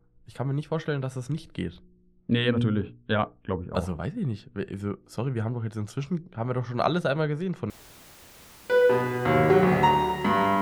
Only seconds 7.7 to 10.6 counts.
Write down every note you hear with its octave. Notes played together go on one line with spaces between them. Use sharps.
B4
B2
D#2
F#3
D2
A#5
G2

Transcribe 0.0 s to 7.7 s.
Ich kann mir nicht vorstellen, dass es nicht geht. Nee, natürlich. Ja, glaube ich auch. Also weiß ich nicht. Also, sorry, wir haben doch jetzt inzwischen, haben wir doch schon alles einmal gesehen von